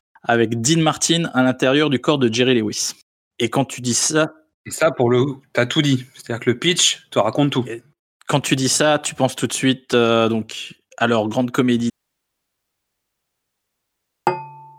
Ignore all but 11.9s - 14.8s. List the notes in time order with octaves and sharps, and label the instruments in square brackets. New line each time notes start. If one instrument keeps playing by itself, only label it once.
[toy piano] A5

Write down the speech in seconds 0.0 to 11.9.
avec Dean Martin à l'intérieur du corps de Jerry Lewis. Et quand tu dis ça, Et ça, pour le, t'as tout dit. C'est-à-dire que le pitch te raconte tout. quand tu dis ça, tu penses tout de suite euh, donc à leur grande comédie